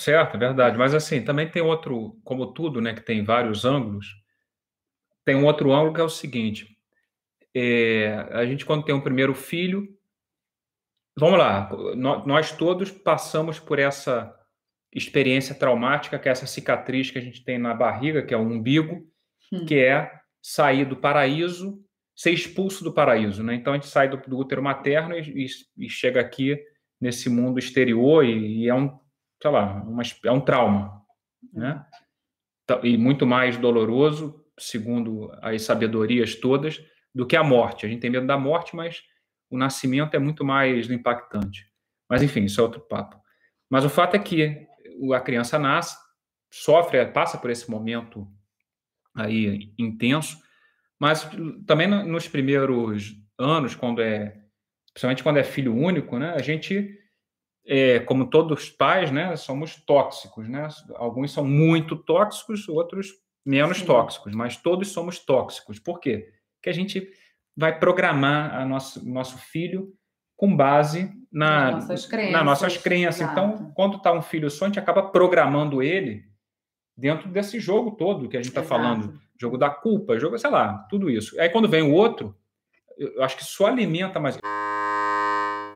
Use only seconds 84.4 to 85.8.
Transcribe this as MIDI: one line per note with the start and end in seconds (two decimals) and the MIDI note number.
84.44 85.71 44